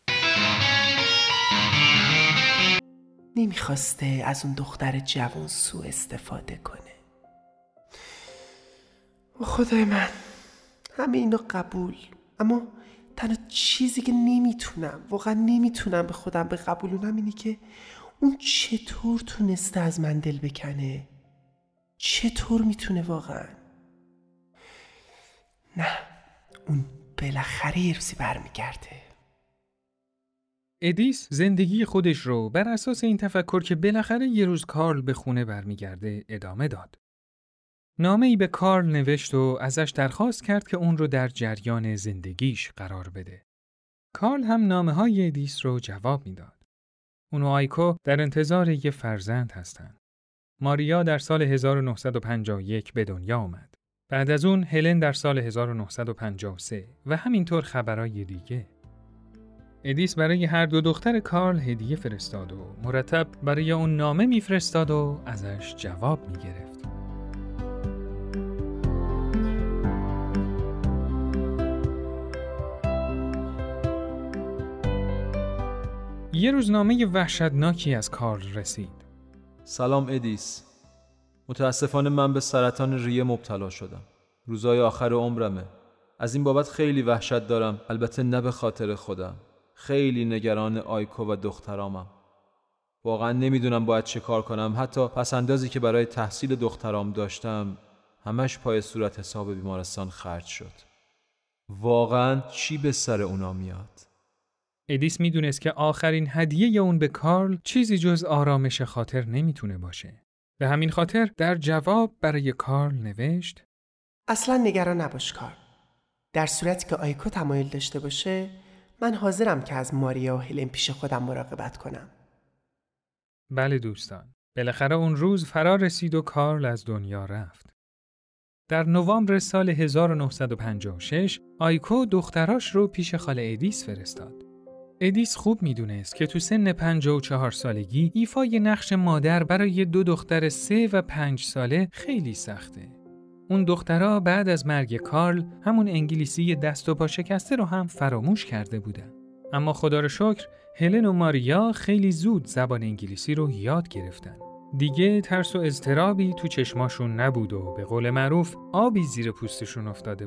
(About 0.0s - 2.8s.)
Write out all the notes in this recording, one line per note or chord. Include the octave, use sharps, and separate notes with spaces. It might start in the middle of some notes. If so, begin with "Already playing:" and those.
B4
E4
G#2
C#4
A#4
B5
G#2
D3
C#2
D#3
C4
F#3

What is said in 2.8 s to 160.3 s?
نمی‌خواسته از اون دختر جوان سو استفاده کنه. و خدای من همه اینا قبول. اما تنها چیزی که نمی‌تونم واقعا نمی‌تونم به خودم به قبولونم اینه که اون چطور تونسته از من دل بکنه؟ چطور می‌تونه واقعا؟ نه اون بالاخره یه روزی برمیگرده ادیس زندگی خودش رو بر اساس این تفکر که بالاخره یه روز کارل به خونه برمیگرده ادامه داد. نامه ای به کارل نوشت و ازش درخواست کرد که اون رو در جریان زندگیش قرار بده. کارل هم نامه های ادیس رو جواب می‌داد. اون و آیکو در انتظار یه فرزند هستند. ماریا در سال 1951 به دنیا آمد. بعد از اون هلن در سال 1953 و همینطور خبرای دیگه. ادیس برای هر دو دختر کارل هدیه فرستاد و مرتب برای اون نامه میفرستاد و ازش جواب می‌گرفت. یه روزنامه وحشتناکی از کارل رسید. سلام ادیس متاسفانه من به سرطان ریه مبتلا شدم. روزای آخر عمرمه. از این بابت خیلی وحشت دارم. البته نه به خاطر خودم. خیلی نگران آیکو و دخترامم. واقعا نمی‌دونم باید چه کار کنم. حتی پسندازی که برای تحصیل دخترام داشتم همش پای صورت حساب بیمارستان خرج شد. واقعا چی به سر اونا میاد؟ ادیس می‌دونست که آخرین هدیه اون به کارل چیزی جز آرامش خاطر نمی‌تونه باشه. به همین خاطر در جواب برای کارل نوشت اصلا نگران نباش کارل در صورتی که آیکو تمایل داشته باشه من حاضرم که از ماریا و هلن پیش خودم مراقبت کنم. بله دوستان. بالاخره اون روز فرا رسید و کارل از دنیا رفت. در نوامبر سال 1956 آیکو دختراش رو پیش خاله ادیس فرستاد. ادیس خوب می‌دونست که تو سن 54 سالگی ایفای نقش مادر برای دو دختر سه و پنج ساله خیلی سخته. اون دخترها بعد از مرگ کارل همون انگلیسی دست و پا شکسته رو هم فراموش کرده بودن. اما خدا رو شکر هلن و ماریا خیلی زود زبان انگلیسی رو یاد گرفتن. دیگه ترس و اضطرابی تو چشماشون نبود و به قول معروف آبی زیر پوستشون افتاده